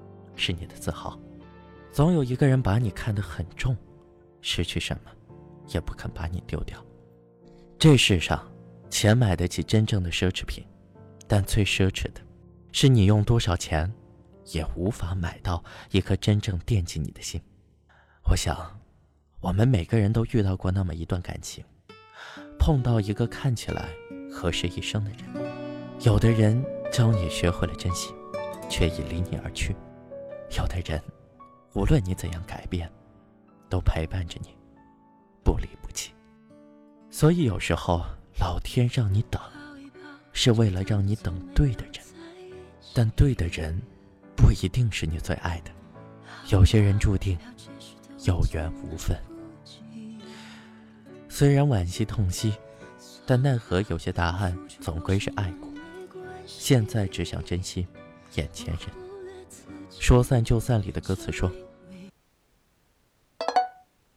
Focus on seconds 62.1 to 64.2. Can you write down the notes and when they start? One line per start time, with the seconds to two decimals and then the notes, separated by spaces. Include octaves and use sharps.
63.41 E5
63.48 G#5
63.56 F#5